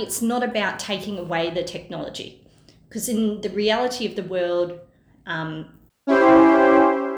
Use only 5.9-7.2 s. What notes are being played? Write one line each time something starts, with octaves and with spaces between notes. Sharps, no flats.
C#4 E4 G4 C5